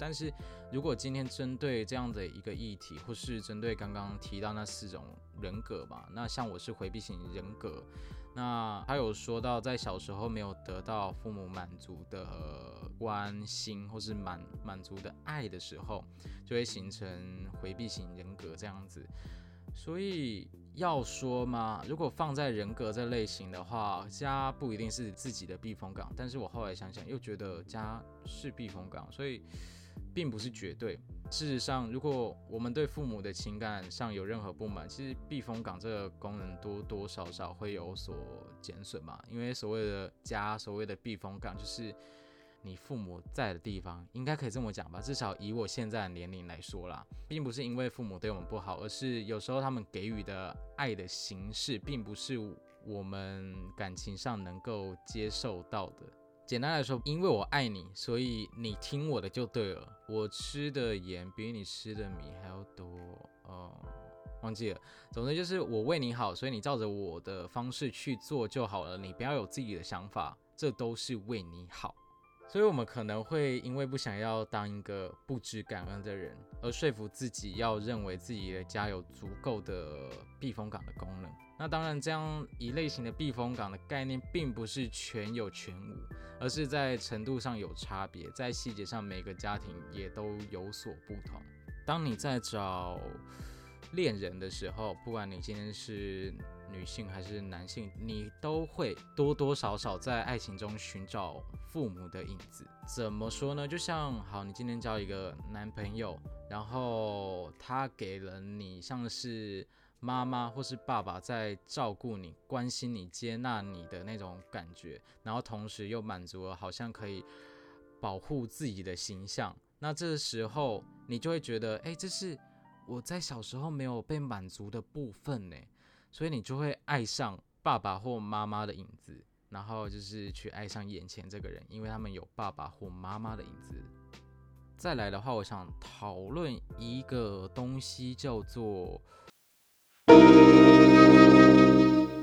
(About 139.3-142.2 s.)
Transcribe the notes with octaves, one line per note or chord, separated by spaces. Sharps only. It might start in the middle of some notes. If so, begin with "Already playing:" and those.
C2 D#4 E4 A#4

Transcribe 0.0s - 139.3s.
但是如果今天针对这样的一个议题，或是针对刚刚提到那四种人格嘛，那像我是回避型人格，那他有说到在小时候没有得到父母满足的关心，或是满满足的爱的时候，就会形成回避型人格这样子。所以要说嘛，如果放在人格这类型的话，家不一定是自己的避风港。但是我后来想想，又觉得家是避风港，所以并不是绝对。事实上，如果我们对父母的情感上有任何不满，其实避风港这个功能多多少少会有所减损嘛。因为所谓的家，所谓的避风港，就是。你父母在的地方，应该可以这么讲吧？至少以我现在的年龄来说啦，并不是因为父母对我们不好，而是有时候他们给予的爱的形式，并不是我们感情上能够接受到的。简单来说，因为我爱你，所以你听我的就对了。我吃的盐比你吃的米还要多，哦，忘记了。总之就是我为你好，所以你照着我的方式去做就好了。你不要有自己的想法，这都是为你好。所以，我们可能会因为不想要当一个不知感恩的人，而说服自己要认为自己的家有足够的避风港的功能。那当然，这样一类型的避风港的概念，并不是全有全无，而是在程度上有差别，在细节上每个家庭也都有所不同。当你在找恋人的时候，不管你今天是。女性还是男性，你都会多多少少在爱情中寻找父母的影子。怎么说呢？就像好，你今天交一个男朋友，然后他给了你像是妈妈或是爸爸在照顾你、关心你、接纳你的那种感觉，然后同时又满足了好像可以保护自己的形象。那这时候你就会觉得，哎，这是我在小时候没有被满足的部分呢。所以你就会爱上爸爸或妈妈的影子，然后就是去爱上眼前这个人，因为他们有爸爸或妈妈的影子。再来的话，我想讨论一个东西，叫做